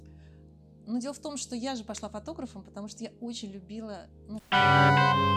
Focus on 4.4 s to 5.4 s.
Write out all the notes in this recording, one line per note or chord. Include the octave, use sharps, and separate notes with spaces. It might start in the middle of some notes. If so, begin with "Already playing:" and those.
G2 C#3 G3 F#5 B5
C5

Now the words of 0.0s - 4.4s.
ну, дело в том, что я же пошла фотографом, потому что я очень любила, ну,